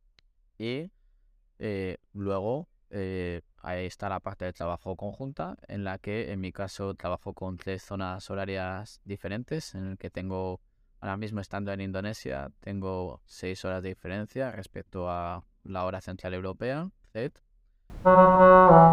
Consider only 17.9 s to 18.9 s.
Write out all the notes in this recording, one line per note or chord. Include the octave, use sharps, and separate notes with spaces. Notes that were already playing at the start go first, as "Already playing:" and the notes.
F#3
F#3
F#3
F#3
E3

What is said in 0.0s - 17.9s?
Y eh, luego eh, ahí está la parte de trabajo conjunta, en la que en mi caso trabajo con tres zonas horarias diferentes, en el que tengo, ahora mismo estando en Indonesia, tengo seis horas de diferencia respecto a la hora central europea, Z.